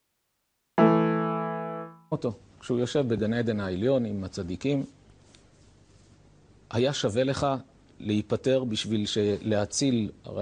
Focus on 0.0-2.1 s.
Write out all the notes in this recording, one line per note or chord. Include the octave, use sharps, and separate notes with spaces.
E3 A3